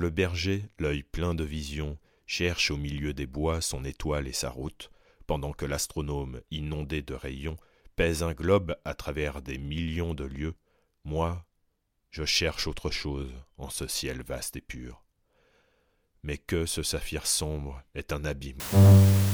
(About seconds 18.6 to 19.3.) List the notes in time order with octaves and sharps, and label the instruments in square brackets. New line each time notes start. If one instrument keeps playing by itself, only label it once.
[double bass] G2